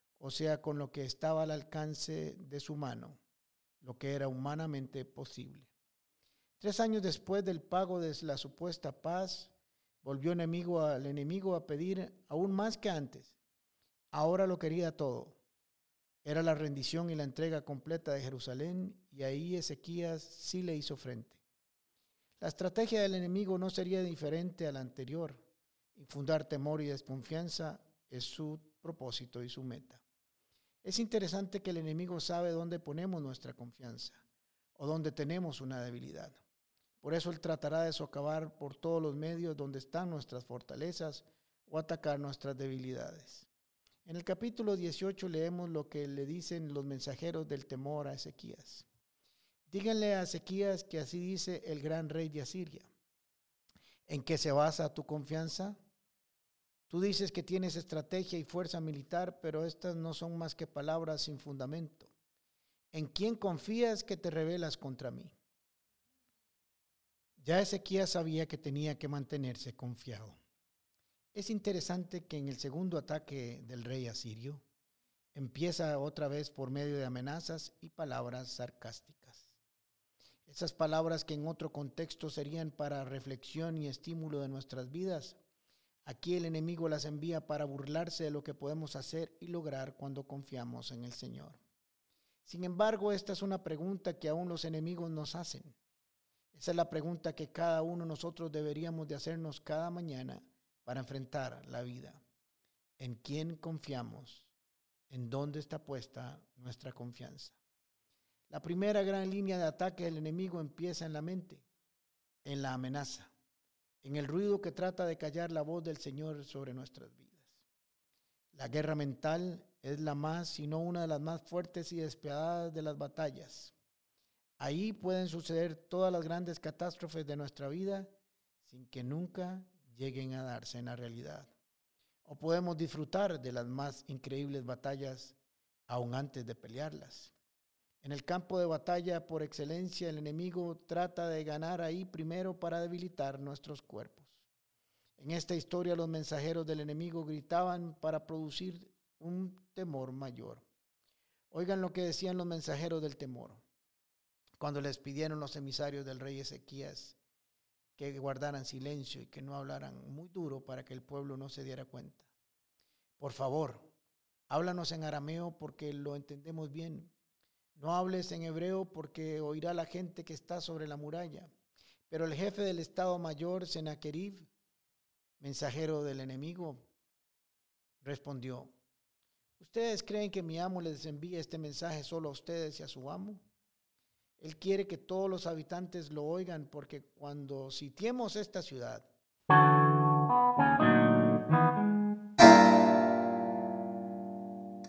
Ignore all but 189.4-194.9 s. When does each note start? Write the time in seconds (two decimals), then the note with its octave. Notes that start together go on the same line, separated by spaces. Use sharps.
189.49 D3 E3 C#4 F#4 A4 C#5
190.29 B3
190.57 D#2 C#3 C#4 G#5
190.80 A#2 D3 F#3 A3 D#4
191.49 D#3 E3 B3
191.77 G#3
192.39 G2 A#2 A#3 E4 F4 G5